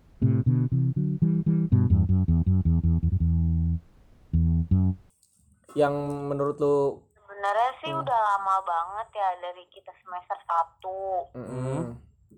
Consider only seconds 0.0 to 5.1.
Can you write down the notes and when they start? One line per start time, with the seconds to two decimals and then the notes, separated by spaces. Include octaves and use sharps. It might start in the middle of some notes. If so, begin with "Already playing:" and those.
0.22 A2 C3
0.46 B2 D3
0.72 C3 E3
0.96 D3 F#3
1.22 E3 G3
1.46 E3 G3
1.72 G2 B2
1.90 E2 G2
2.09 F#2
2.28 E2
2.46 F#2
2.65 E2
2.83 E2
3.03 E2
3.12 F#2
3.20 E2
4.33 E2
4.71 F#2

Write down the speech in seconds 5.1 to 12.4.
yang menurut lu Sebenarnya sih Hmm. udah lama banget ya dari kita semester 1. mm,